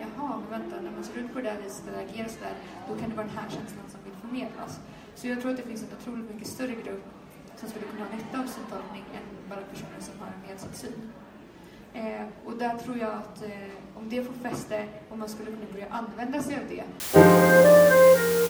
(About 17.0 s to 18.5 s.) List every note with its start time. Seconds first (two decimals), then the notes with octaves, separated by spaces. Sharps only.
17.13 D3 F3 G#3 D#4 G4 C5
17.38 C5
17.63 D5
17.88 C5
18.14 A#4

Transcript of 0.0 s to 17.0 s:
Jaha, men vänta, när man ser ut på det där viset eller agerar sådär, då kan det vara den här känslan som vill förmedlas. Så jag tror att det finns en otroligt mycket större grupp som skulle kunna ha nytta av syntolkning än bara personer som har en nedsatt syn. Eh, och där tror jag att eh, om det får fäste, om man skulle kunna börja använda sig av det